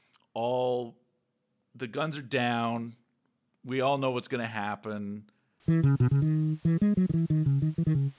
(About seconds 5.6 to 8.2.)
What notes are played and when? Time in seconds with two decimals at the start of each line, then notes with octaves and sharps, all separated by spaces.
5.68 E3
5.83 C#3
6.00 B2
6.11 C#3
6.22 D#3
6.65 E3
6.81 G#3
6.97 F#3
7.09 D#3
7.14 E3
7.30 D#3
7.46 C#3
7.62 D#3
7.78 E3
7.87 D#3
7.95 C#3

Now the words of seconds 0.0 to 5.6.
all the guns are down, we all know what's going to happen,